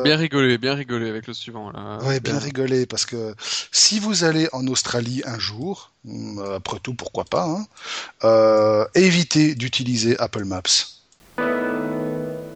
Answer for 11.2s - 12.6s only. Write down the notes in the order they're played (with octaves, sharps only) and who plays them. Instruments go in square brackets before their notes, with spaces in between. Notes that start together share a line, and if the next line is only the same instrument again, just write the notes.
[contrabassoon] A2 [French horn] D#3 [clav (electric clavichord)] B3 [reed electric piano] B4 D5 E5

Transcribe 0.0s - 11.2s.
Bien rigolé, bien rigolé avec le suivant. Là. Ouais, bien, rigolé parce que si vous allez en Australie un jour, hum, après tout, pourquoi pas, hein, euh, évitez d'utiliser Apple Maps.